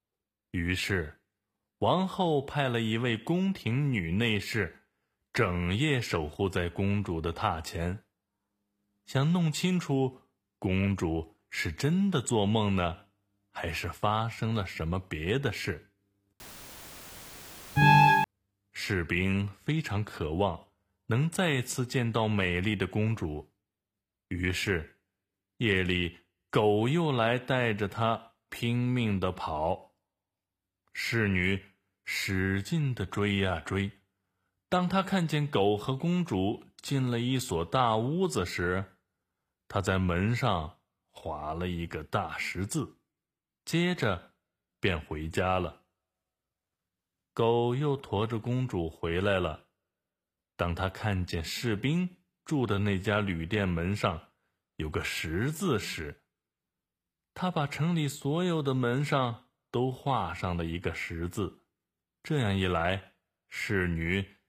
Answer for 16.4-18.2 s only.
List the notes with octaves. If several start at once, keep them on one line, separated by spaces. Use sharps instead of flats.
D3 G3 G#5 A5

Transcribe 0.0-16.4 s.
于是，王后派了一位宫廷女内侍。整夜守护在公主的榻前，想弄清楚公主是真的做梦呢，还是发生了什么别的事。